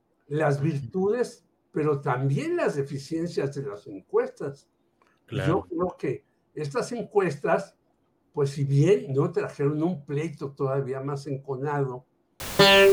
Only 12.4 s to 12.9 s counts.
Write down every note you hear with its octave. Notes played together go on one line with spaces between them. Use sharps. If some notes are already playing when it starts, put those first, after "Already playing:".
G3